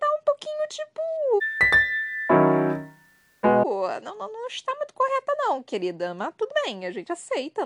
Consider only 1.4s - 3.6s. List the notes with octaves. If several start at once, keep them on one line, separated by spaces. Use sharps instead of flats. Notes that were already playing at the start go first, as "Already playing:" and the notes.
Already playing: A6
B6
A6
D#3 F#3 C#4 E4
B2 G#3 B3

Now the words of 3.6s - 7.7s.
Não, não, não está muito correta, não, querida. Mas tudo bem, a gente aceita,